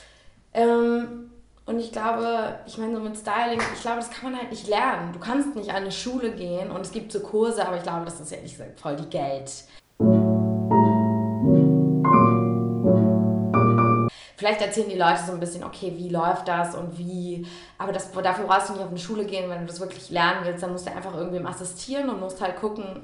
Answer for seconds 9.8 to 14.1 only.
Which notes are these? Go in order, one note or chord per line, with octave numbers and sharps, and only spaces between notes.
A2 F#3
A2 G3 A#5
C3 D#3 F#3
C6
A#2 F#3 D6
A2 F#3
A#2 G3 D6
D6